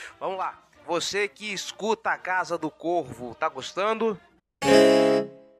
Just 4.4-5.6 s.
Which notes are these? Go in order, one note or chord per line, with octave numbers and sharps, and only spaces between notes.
C#3 G#3 C4 C#4 E4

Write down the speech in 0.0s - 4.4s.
vamos lá. Você que escuta a Casa do Corvo, tá gostando?